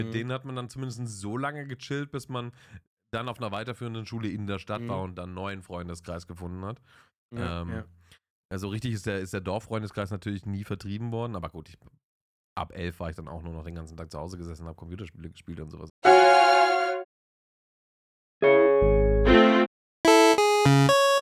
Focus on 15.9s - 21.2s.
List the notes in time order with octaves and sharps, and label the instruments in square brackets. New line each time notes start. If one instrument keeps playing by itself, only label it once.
[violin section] F4 C#5 F6 [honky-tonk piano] F#4 F#5 [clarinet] F5 [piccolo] G#5
[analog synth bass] E4 [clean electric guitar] G#4 C#5
[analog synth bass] G#1
[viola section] A3 C4 F4
[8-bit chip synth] E4 A4
G#4
C#3
C#5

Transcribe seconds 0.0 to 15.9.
mit denen hat man dann zumindest so lange gechillt, bis man dann auf einer weiterführenden Schule in der Stadt Mhm. war und dann einen neuen Freundeskreis gefunden hat. Ja, ähm, ja. Also richtig ist der, ist der Dorffreundeskreis natürlich nie vertrieben worden, aber gut, ich, ab elf war ich dann auch nur noch den ganzen Tag zu Hause gesessen, habe Computerspiele gespielt und sowas.